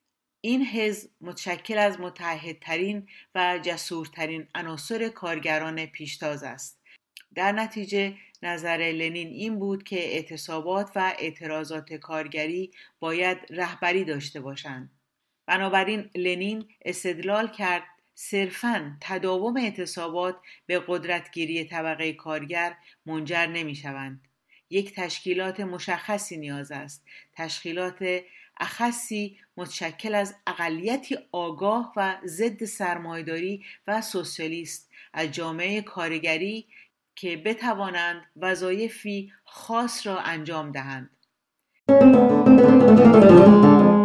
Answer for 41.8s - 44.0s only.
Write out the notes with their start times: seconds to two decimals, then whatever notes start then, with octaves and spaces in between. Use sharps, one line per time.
41.89 C#4
42.01 C4
42.13 D2 B3
42.29 D3
42.46 D2 C4
42.58 B3
42.63 D3 C4
42.79 D2 B3
42.88 A3
42.96 C#3 E3 B3
43.05 A#3
43.13 D2 A3
43.22 G3
43.29 E3 F3
43.32 C#3 G3
43.46 F2 G#3
43.63 D3
43.79 F2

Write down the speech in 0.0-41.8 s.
این حزب متشکل از متحدترین و جسورترین عناصر کارگران پیشتاز است. در نتیجه نظر لنین این بود که اعتصابات و اعتراضات کارگری باید رهبری داشته باشند. بنابراین لنین استدلال کرد صرفا تداوم اعتصابات به قدرتگیری طبقه کارگر منجر نمی شوند. یک تشکیلات مشخصی نیاز است تشکیلات اخصی متشکل از اقلیتی آگاه و ضد سرمایداری و سوسیالیست از جامعه کارگری که بتوانند وظایفی خاص را انجام دهند